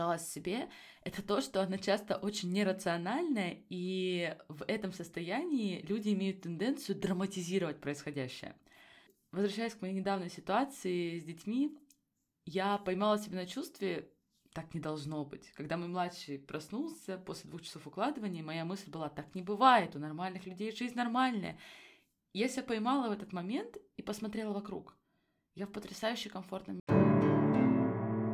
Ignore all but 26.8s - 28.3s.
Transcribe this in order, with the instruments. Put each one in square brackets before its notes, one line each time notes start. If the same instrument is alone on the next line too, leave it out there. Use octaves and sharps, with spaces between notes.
[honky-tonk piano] B1 A2 G3 [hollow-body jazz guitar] D3
[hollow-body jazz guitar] D3
C3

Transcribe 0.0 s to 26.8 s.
жалость в себе— это то, что она часто очень нерациональная, и в этом состоянии люди имеют тенденцию драматизировать происходящее. Возвращаясь к моей недавней ситуации с детьми, я поймала себя на чувстве, так не должно быть. Когда мой младший проснулся после двух часов укладывания, моя мысль была, так не бывает, у нормальных людей жизнь нормальная. Я себя поймала в этот момент и посмотрела вокруг. Я в потрясающе комфортном